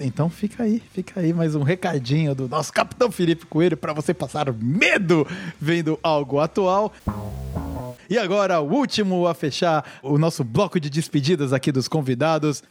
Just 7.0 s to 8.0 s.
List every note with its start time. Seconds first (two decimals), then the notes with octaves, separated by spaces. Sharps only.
7.07 D2 G#2 G3 G#3
7.31 C2
7.55 A1 D#2 C#4
7.78 B2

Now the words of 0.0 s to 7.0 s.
Então fica aí, fica aí mais um recadinho do nosso Capitão Felipe Coelho para você passar medo vendo algo atual.